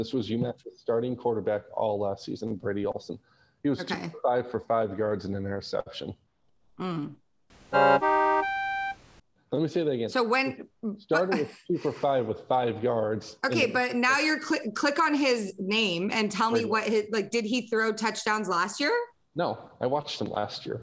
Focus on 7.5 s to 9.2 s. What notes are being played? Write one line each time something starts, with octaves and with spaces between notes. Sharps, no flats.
C#3 G3 C#4 C5 F6
D#4 G4
G5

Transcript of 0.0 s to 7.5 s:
This was UMass's starting quarterback all last season, Brady Olson. He was two Okay. for five for five yards and an interception. Mm.